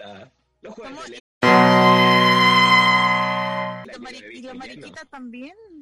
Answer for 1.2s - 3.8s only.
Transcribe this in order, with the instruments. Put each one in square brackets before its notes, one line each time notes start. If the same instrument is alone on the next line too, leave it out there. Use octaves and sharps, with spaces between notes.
[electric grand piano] B2 F#3 [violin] C6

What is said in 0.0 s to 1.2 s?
Los